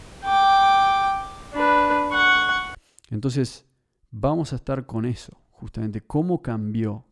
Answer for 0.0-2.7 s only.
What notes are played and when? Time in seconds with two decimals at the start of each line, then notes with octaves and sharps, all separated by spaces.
0.25 G5 D6
1.53 D4 B4
2.12 F#5 C#6